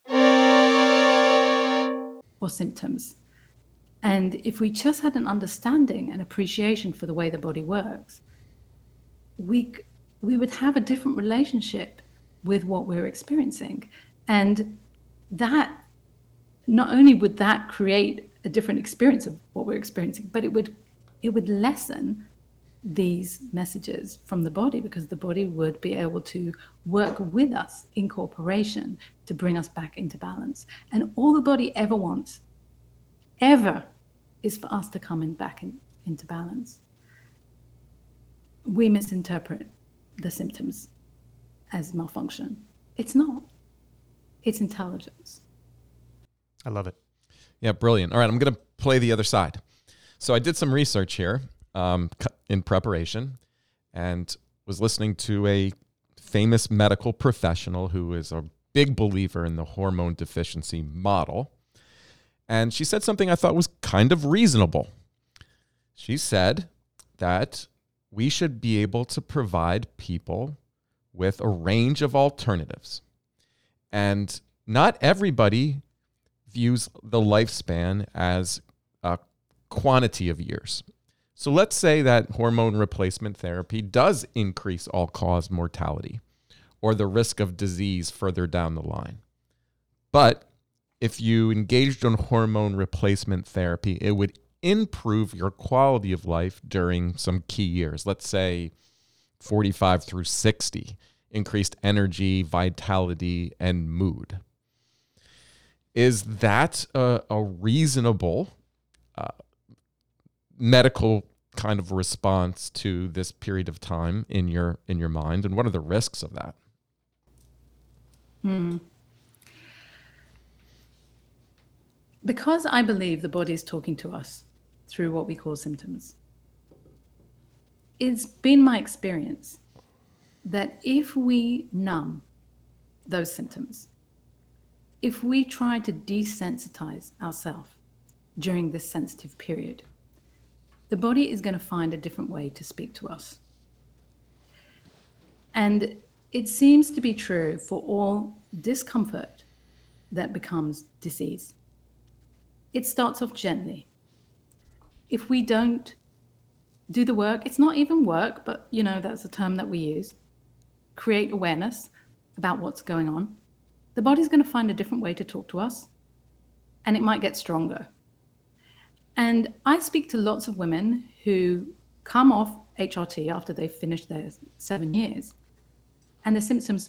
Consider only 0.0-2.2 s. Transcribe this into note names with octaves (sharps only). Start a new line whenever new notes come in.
C4 A#4 C#5 D5